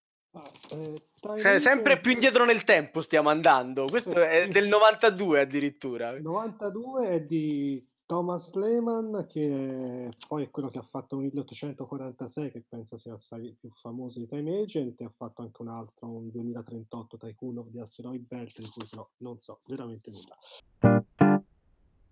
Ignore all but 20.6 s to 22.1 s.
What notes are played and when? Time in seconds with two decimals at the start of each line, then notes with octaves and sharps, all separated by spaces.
20.84 A#2 G3 D4 F4
21.21 D3 G3 D4 F4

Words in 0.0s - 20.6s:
Ah, eh, Se, sempre più indietro nel tempo stiamo andando. Questo è del 92 addirittura. Il 92 è di Thomas Lehman, che poi è quello che ha fatto 1846, che penso sia assai più famoso di Time Agent, e ha fatto anche un altro, un 2038 Tycoon of the Asteroid Belt, di cui però non so veramente nulla.